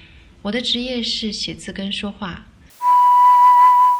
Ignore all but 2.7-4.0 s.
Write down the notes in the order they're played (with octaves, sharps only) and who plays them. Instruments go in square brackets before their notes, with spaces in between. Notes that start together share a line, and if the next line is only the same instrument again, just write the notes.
[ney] B5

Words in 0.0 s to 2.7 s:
我的职业是写字跟说话，